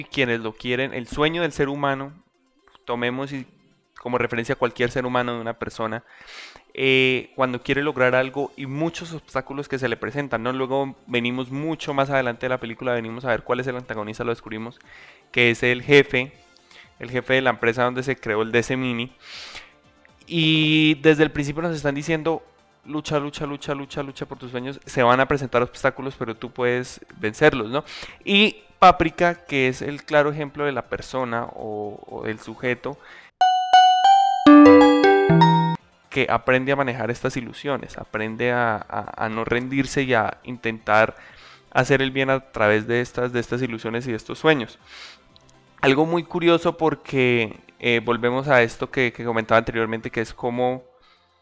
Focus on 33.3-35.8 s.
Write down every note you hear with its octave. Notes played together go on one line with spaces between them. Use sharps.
F#5
F#5
G5
D4
B4
G#5
G4
E3
A#5